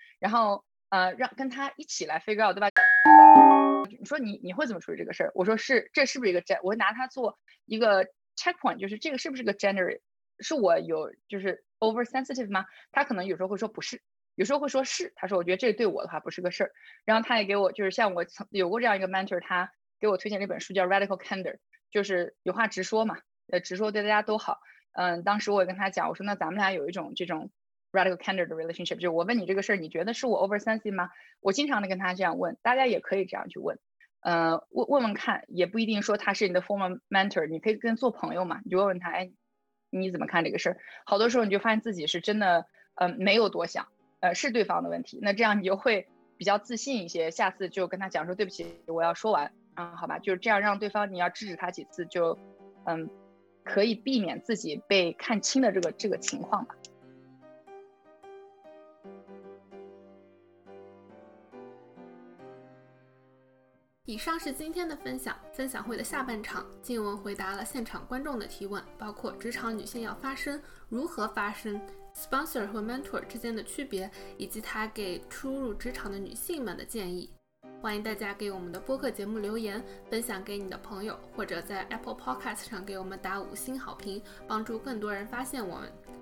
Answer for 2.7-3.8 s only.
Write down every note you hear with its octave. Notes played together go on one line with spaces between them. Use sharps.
F#5 G#6 A#6
D#4 G5 A5
D#5 G#5
C#4 G4 D#5
C#6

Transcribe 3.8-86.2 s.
你说你你会怎么处理这个事儿？我说是，这是不是一个 gen？我会拿它做一个 checkpoint，就是这个是不是个 gender？是我有就是 oversensitive 吗？他可能有时候会说不是，有时候会说是。他说我觉得这对我的话不是个事儿。然后他也给我就是像我曾有过这样一个 mentor，他给我推荐了一本书叫 Radical Candor，就是有话直说嘛。呃，直说对大家都好。嗯，当时我也跟他讲，我说那咱们俩有一种这种 radical candor 的 relationship，就是我问你这个事儿，你觉得是我 oversensitive 吗？我经常的跟他这样问，大家也可以这样去问。呃，问问问看，也不一定说他是你的 former mentor，你可以跟做朋友嘛，你就问问他，哎，你怎么看这个事儿？好多时候你就发现自己是真的，呃，没有多想，呃，是对方的问题。那这样你就会比较自信一些，下次就跟他讲说，对不起，我要说完啊，好吧，就是这样让对方你要制止他几次，就嗯。可以避免自己被看清的这个这个情况吧。以上是今天的分享。分享会的下半场，静文回答了现场观众的提问，包括职场女性要发声，如何发声，sponsor 和 mentor 之间的区别，以及他给初入职场的女性们的建议。欢迎大家给我们的播客节目留言，分享给你的朋友，或者在 Apple Podcast 上给我们打五星好评，帮助更多人发现我们。